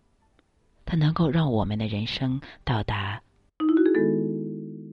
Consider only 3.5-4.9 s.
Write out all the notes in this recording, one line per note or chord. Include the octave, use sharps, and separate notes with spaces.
D#4
E4
F#4
G#4
D#3 G#3 B3 A4